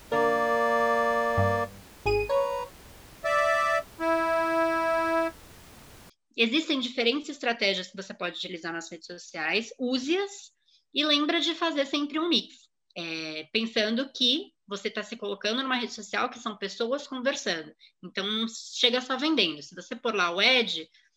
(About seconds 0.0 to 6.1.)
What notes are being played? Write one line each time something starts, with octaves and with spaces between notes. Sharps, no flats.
D3 A#3 A#4 D5
G2
G#1 G#4 D#7
B4 C#5 A#5
D5 E5
E4